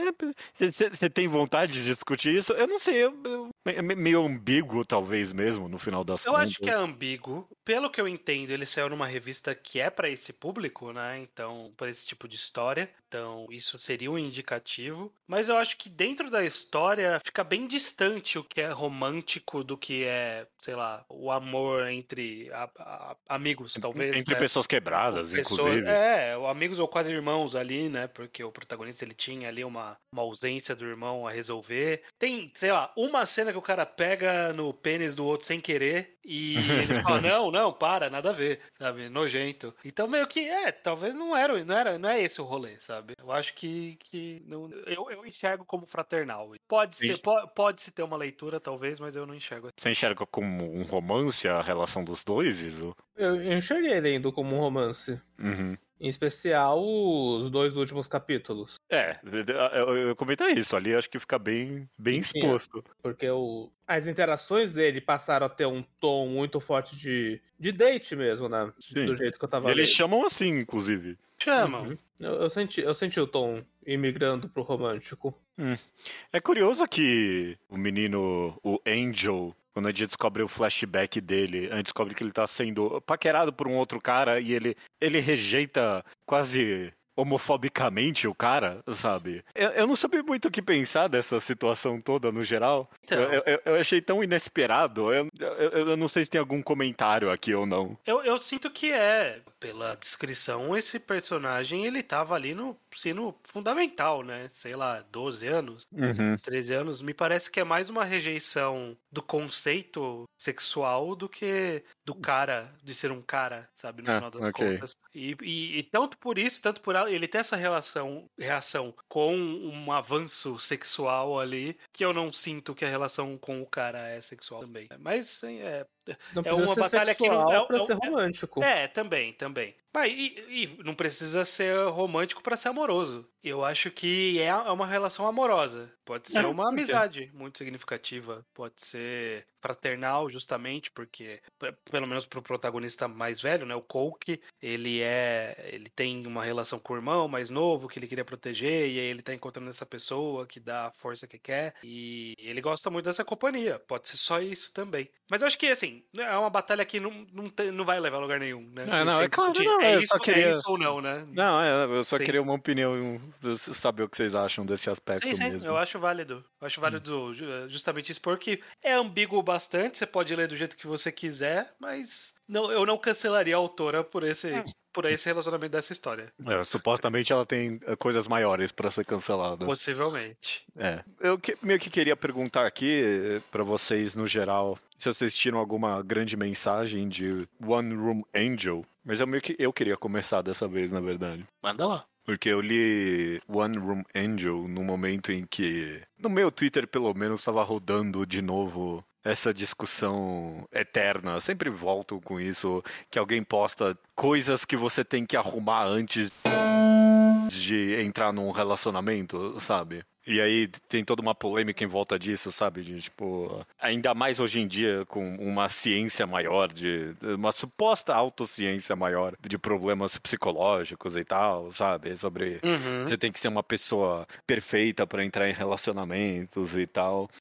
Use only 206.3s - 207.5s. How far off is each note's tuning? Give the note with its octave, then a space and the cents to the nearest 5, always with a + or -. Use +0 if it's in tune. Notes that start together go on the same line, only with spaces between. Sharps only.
A3 -15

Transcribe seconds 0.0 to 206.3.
Você tem vontade de discutir isso? Eu não sei. eu- eu- é me- meio ambíguo, talvez mesmo, no final das Eu contas. acho que é ambíguo. Pelo que eu entendo, ele saiu numa revista que é pra esse público, né? Então, pra esse tipo de história. Então, isso seria um indicativo. Mas eu acho que dentro da história fica bem distante o que é romântico do que é, sei lá, o amor entre a- a- amigos, talvez. Entre né? pessoas quebradas, Pessoa- inclusive. É, amigos ou quase irmãos ali, né? Porque o protagonista ele tinha ali uma, uma ausência do irmão a resolver. Tem, sei lá, uma cena que o cara pega no pênis do outro sem querer e eles falam: não, não, para, nada a ver, sabe? Nojento. Então meio que é, talvez não era, não era, não é esse o rolê, sabe? Eu acho que, que não, eu, eu enxergo como fraternal. Pode ser, Isso. po- pode se ter uma leitura talvez, mas eu não enxergo. Você enxerga como um romance a relação dos dois, Iso? Eu eu enxerguei ele indo como um romance. Uhum. Em especial os dois últimos capítulos. É, eu, eu, eu comentei isso ali, acho que fica bem, bem Sim. exposto. Porque o, as interações dele passaram a ter um tom muito forte de, de date mesmo, né? Sim. Do jeito que eu tava Eles chamam assim, inclusive. Chamam. Uhum. Eu, eu senti, eu senti o tom imigrando pro romântico. É curioso que o menino, o Angel, quando a gente descobre o flashback dele, a gente descobre que ele tá sendo paquerado por um outro cara e ele, ele rejeita quase homofobicamente o cara, sabe? Eu, eu não sabia muito o que pensar dessa situação toda no geral. Então. Eu, eu- eu achei tão inesperado. Eu, eu, eu não sei se tem algum comentário aqui ou não. Eu, eu sinto que é, pela descrição, esse personagem ele tava ali no sino fundamental, né? Sei lá, 12 anos, Uhum. 13 anos. Me parece que é mais uma rejeição do conceito sexual do que do cara, de ser um cara, sabe? No Ah, final das ok. contas. E, e- e tanto por isso, tanto por ele ter essa relação, reação com um avanço sexual ali, que eu não sinto que a relação com o cara é sexual também. Mas é, Não É uma batalha que não- é- pra é- ser é- romântico. É, também, também. Mas e, e não precisa ser romântico pra ser amoroso. Eu acho que é é uma relação amorosa. Pode ser É, uma amizade muito significativa. Pode ser fraternal, justamente, porque, pelo menos pro protagonista mais velho, né? O Coke, ele é. Ele tem uma relação com o irmão mais novo que ele queria proteger, e aí ele tá encontrando essa pessoa que dá a força que quer. E ele gosta muito dessa companhia. Pode ser só isso também. Mas eu acho que, assim, é uma batalha que não, não, tem- não vai levar a lugar nenhum, né? É, não, Tem é que claro, não, é eu isso, só queria- é isso ou não, né? Não, é, eu só Sim. queria uma opinião, saber o que vocês acham desse aspecto Sim, sim, mesmo. eu acho válido. Eu acho válido ju- justamente isso, porque é ambíguo bastante, você pode ler do jeito que você quiser, mas não, eu não cancelaria a autora por esse, por esse relacionamento dessa história. É, supostamente ela tem eh, coisas maiores pra ser cancelada. Possivelmente. É. Eu que- meio que queria perguntar aqui eh, pra vocês no geral se vocês tiram alguma grande mensagem de One Room Angel, mas eu meio que eu queria começar dessa vez, na verdade. Manda lá. Porque eu li One Room Angel no momento em que, no meu Twitter pelo menos, estava rodando de novo essa discussão eterna. Eu sempre volto com isso, que alguém posta coisas que você tem que arrumar antes